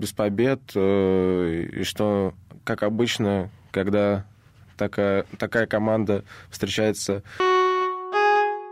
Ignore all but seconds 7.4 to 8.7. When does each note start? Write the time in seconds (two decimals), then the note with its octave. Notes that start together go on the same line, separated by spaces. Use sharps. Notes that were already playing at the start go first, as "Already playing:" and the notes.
Already playing: F#4
8.13 G#4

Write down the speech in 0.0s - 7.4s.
без побед, э, и что, как обычно, когда такая, такая команда встречается